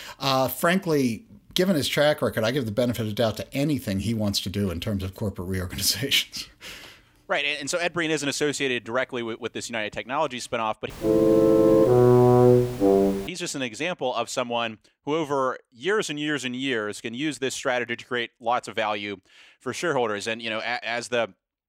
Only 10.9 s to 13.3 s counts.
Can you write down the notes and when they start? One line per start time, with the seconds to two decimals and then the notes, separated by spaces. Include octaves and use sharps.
11.02 C#2 A2 D#3 E4 A4 C5
11.86 B2
12.80 G2